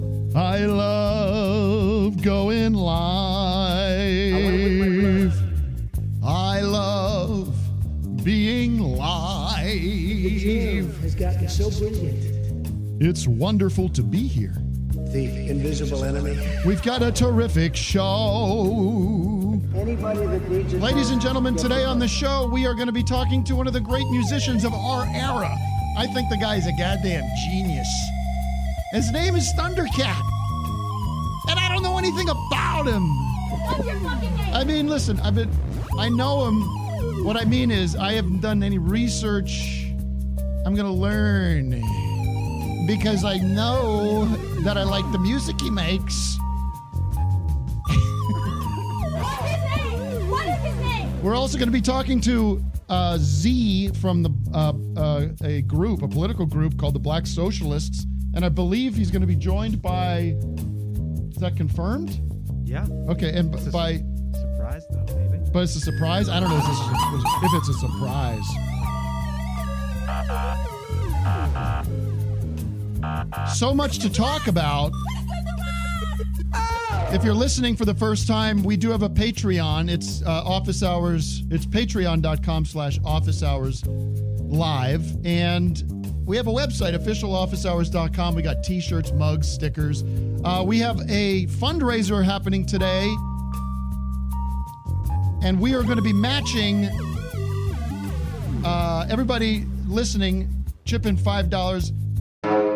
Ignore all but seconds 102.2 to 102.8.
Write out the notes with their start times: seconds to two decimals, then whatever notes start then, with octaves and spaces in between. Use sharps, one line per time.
102.44 G#2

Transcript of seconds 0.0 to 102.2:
I love going live. I love being live. has gotten so brilliant. It's wonderful to be here. The invisible enemy. We've got a terrific show. Anybody that needs it. Ladies and gentlemen, today on the show, we are going to be talking to one of the great musicians of our era. I think the guy's a goddamn genius. His name is Thundercat. And I don't know anything about him. What's your fucking name? I mean, listen, I've been, I know him. What I mean is, I haven't done any research. I'm going to learn because I know that I like the music he makes. What is his name? What is his name? We're also going to be talking to uh, Z from the uh, uh, a group, a political group called the Black Socialists, and I believe he's going to be joined by. Is that confirmed? Yeah. Okay, and b- by, Surprise though, maybe. But it's a surprise. I don't know if, it's a surprise. So much to talk about. If you're listening for the first time, we do have a Patreon. It's uh, office hours. It's patreon.com slash office hours live. And we have a website, officialofficehours.com. We got t-shirts, mugs, stickers. Uh, we have a fundraiser happening today. And we are going to be matching uh, everybody listening, chip in $5.